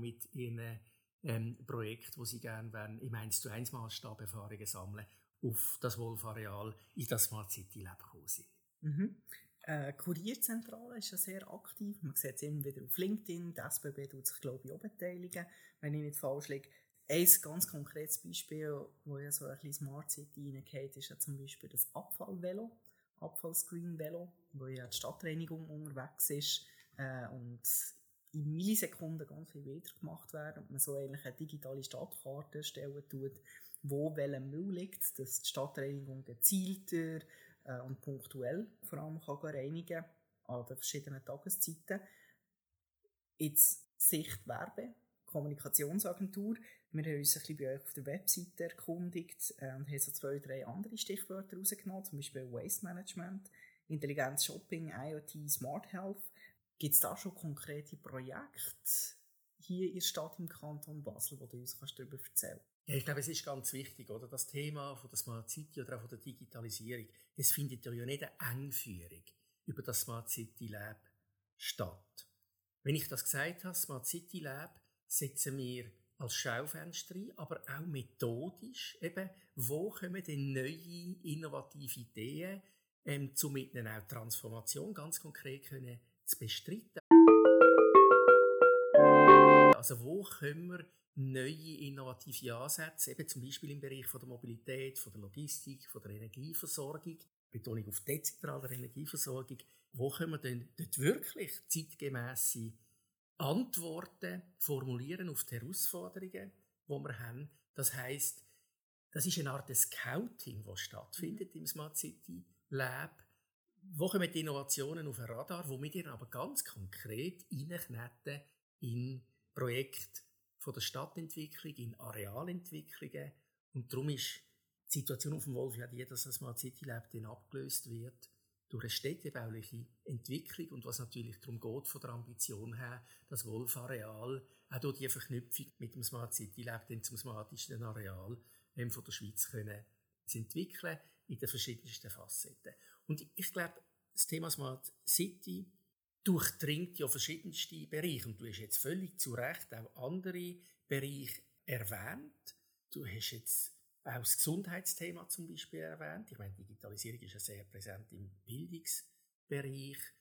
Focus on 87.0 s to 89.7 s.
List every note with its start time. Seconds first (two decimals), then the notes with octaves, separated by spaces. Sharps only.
87.11 E4
87.28 A4
87.45 C5
87.61 B4
87.78 A4
87.95 G4
88.11 B4
88.28 B4
88.62 B4
88.94 D3 A3 C4 F#4 C5 D5
89.28 G4